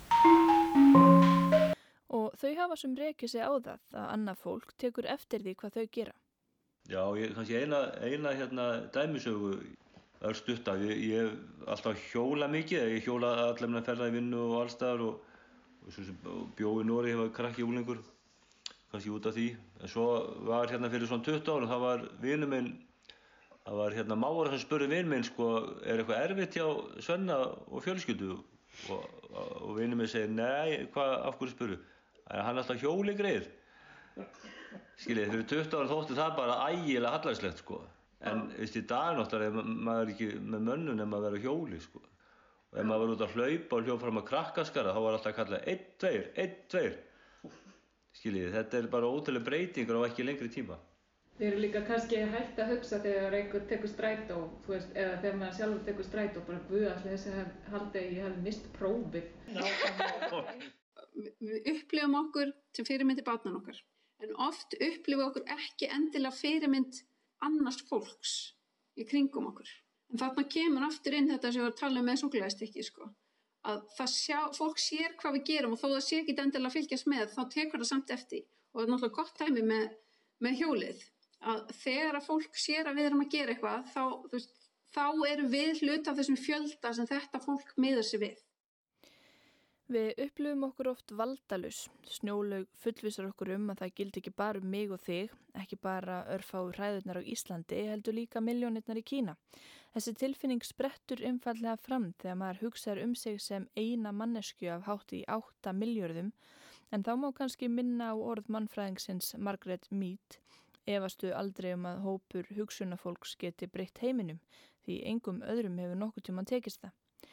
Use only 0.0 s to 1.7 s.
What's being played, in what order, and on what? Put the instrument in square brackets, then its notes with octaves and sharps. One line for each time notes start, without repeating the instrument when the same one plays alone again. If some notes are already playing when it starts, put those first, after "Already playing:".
[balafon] A#5
E4
G#5
C#4
F3
C6
D#5